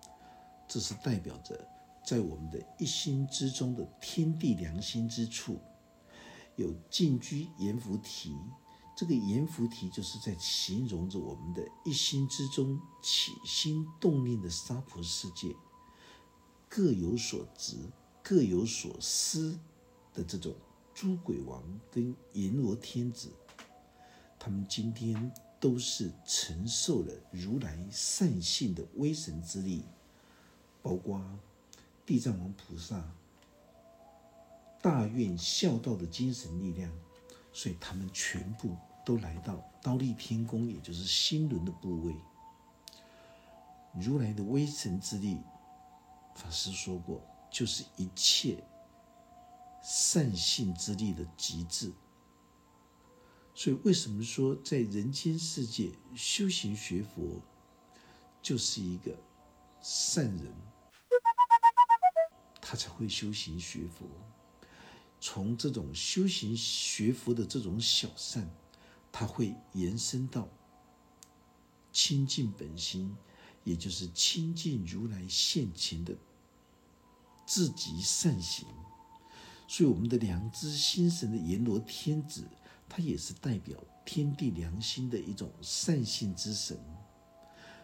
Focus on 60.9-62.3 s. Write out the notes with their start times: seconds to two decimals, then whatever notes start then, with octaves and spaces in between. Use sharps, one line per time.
61.12 B4
61.25 A#5
61.38 B5
61.50 A#5
61.63 A#5
61.77 B5
61.89 A#5
62.03 F#5
62.16 E5